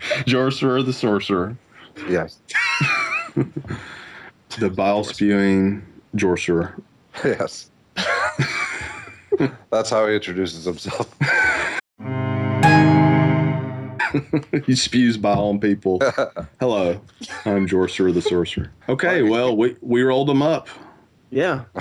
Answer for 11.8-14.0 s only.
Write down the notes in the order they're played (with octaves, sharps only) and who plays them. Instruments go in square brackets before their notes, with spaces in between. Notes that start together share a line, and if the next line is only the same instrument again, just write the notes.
[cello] G#2 C3
[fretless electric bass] D#3 [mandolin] G#5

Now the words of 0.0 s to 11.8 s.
Jorcerer the sorcerer. Yes. The bile spewing Jorcerer. Yes. That's how he introduces himself.